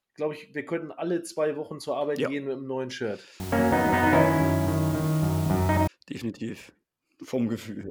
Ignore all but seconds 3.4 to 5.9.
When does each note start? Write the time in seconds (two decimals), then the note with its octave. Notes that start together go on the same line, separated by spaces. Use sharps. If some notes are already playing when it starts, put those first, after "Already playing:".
Already playing: F#2
3.52 A#3 C#4
3.59 F#3
3.72 B3 D#4
3.86 F#2
3.93 B3 D#4
4.07 D#4
4.13 D#3 C#4 E4
4.40 F#2
4.67 D#3
4.95 D#3
5.22 F#2
5.50 F#2
5.69 D#4